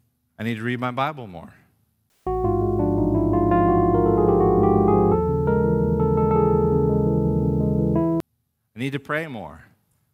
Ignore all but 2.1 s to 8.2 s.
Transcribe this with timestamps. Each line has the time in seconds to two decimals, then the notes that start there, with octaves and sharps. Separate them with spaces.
2.26 A1 F#4
2.44 G#2 F4
2.61 G#3
2.79 F3 D4
2.98 A1 D#4
3.15 G#2 E4
3.33 G#3 F4
3.51 F3 F4
3.68 A1 F#4
3.87 G#2
3.94 A#4
4.04 G#3 A4
4.18 F3 G#4
4.28 G4
4.39 A1 F#4
4.57 G#2
4.63 G4
4.75 G#3
4.88 G#4
4.94 F3
5.11 D#2 A4
5.28 C#3
5.47 G#3 A#4
5.64 E3
5.82 D#2
5.99 C#3 A4
6.17 G#3 A4
6.31 A4
6.35 E3 G#4
6.53 D#2
6.72 C#3
6.89 G#3
7.07 E3
7.25 D#2
7.42 C#3
7.60 G#3
7.79 E3
7.96 E4